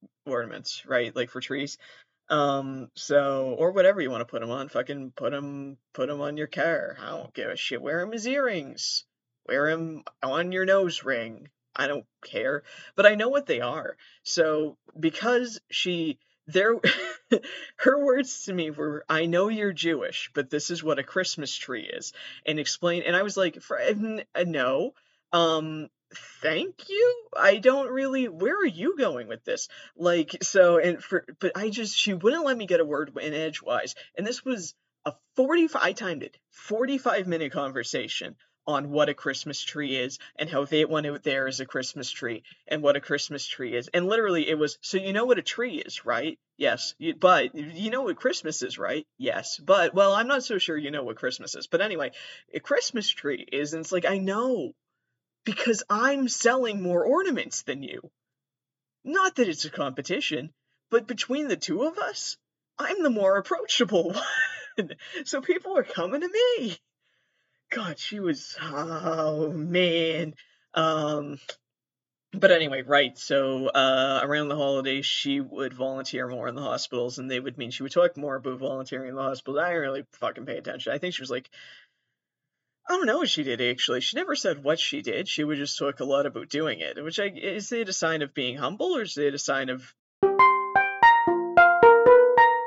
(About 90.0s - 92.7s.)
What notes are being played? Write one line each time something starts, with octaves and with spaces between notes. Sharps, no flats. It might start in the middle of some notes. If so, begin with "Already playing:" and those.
G4
C6
G5
A#5
F4
F5
A#4
B4
A#5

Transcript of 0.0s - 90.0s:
ornaments, right? Like for trees. Um, so or whatever you want to put them on, fucking put them put them on your car. I don't give a shit. Wear them as earrings. Wear them on your nose ring. I don't care, but I know what they are. So because she there her words to me were I know you're Jewish, but this is what a Christmas tree is and explain and I was like no. Um thank you i don't really where are you going with this like so and for but i just she wouldn't let me get a word in edgewise and this was a 45 i timed it 45 minute conversation on what a Christmas tree is and how they want out there as a Christmas tree and what a Christmas tree is. And literally it was, so you know what a tree is, right? Yes. You, but you know what Christmas is, right? Yes. But, well, I'm not so sure you know what Christmas is. But anyway, a Christmas tree is, and it's like, I know because I'm selling more ornaments than you. Not that it's a competition, but between the two of us, I'm the more approachable one. so people are coming to me. God, she was oh man. Um but anyway, right. So uh, around the holidays, she would volunteer more in the hospitals, and they would mean she would talk more about volunteering in the hospitals. I didn't really fucking pay attention. I think she was like I don't know what she did actually. She never said what she did. She would just talk a lot about doing it. Which I, is it a sign of being humble, or is it a sign of